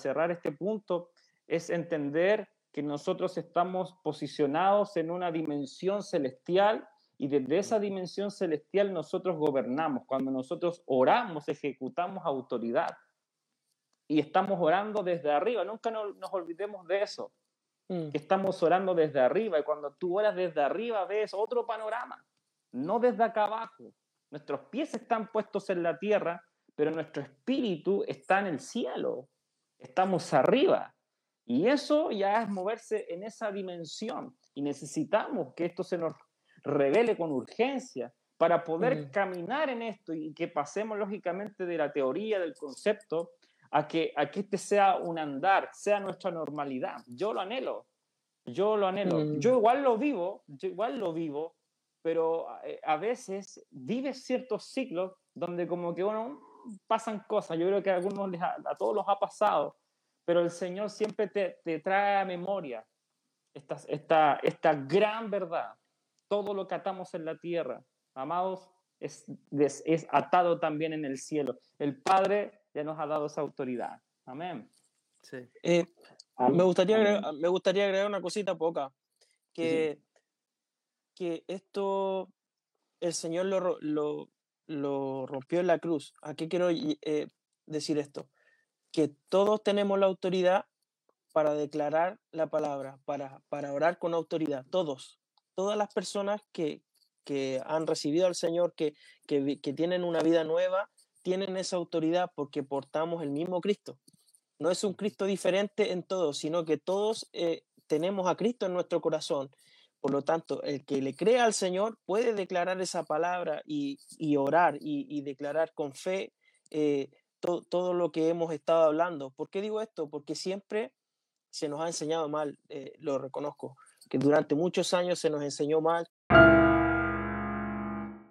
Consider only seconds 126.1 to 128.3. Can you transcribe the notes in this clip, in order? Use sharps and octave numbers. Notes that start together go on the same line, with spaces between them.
C#2 A#2 E4 F6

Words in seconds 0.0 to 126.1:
cerrar este punto, es entender que nosotros estamos posicionados en una dimensión celestial y desde esa dimensión celestial nosotros gobernamos. Cuando nosotros oramos, ejecutamos autoridad. Y estamos orando desde arriba. Nunca nos, olvidemos de eso. Mm. Que estamos orando desde arriba. Y cuando tú oras desde arriba ves otro panorama. No desde acá abajo. Nuestros pies están puestos en la tierra, pero nuestro espíritu está en el cielo. Estamos arriba. Y eso ya es moverse en esa dimensión. Y necesitamos que esto se nos revele con urgencia para poder caminar en esto y que pasemos lógicamente de la teoría, del concepto, a que, a que este sea un andar, sea nuestra normalidad. Yo lo anhelo, yo lo anhelo. Mm. Yo igual lo vivo, yo igual lo vivo, pero eh, a veces vives ciertos ciclos donde como que, bueno, pasan cosas. Yo creo que a algunos, a, todos los ha pasado, pero el Señor siempre te, te trae a memoria esta, esta, esta gran verdad. Todo lo que atamos en la tierra, amados, es, es, atado también en el cielo. El Padre ya nos ha dado esa autoridad. Amén. Sí. Eh, me, gustaría agregar, me gustaría agregar una cosita poca, que que esto el Señor lo, lo, lo rompió en la cruz. ¿A qué quiero eh, decir esto? Que todos tenemos la autoridad para declarar la palabra, para, para orar con autoridad, todos, todas las personas que, que han recibido al Señor, que, que, que, tienen una vida nueva, tienen esa autoridad porque portamos el mismo Cristo. no es un Cristo diferente en todos, sino que todos eh, tenemos a Cristo en nuestro corazón. Por lo tanto, el que le crea al Señor puede declarar esa palabra y, orar y, declarar con fe eh, todo lo que hemos estado hablando. ¿Por qué digo esto? Porque siempre se nos ha enseñado mal, eh, lo reconozco, que durante muchos años se nos enseñó mal